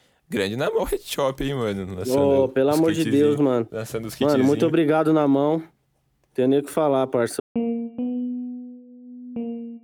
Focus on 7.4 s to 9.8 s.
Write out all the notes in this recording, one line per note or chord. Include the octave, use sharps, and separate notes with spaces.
A#3
B3
A#3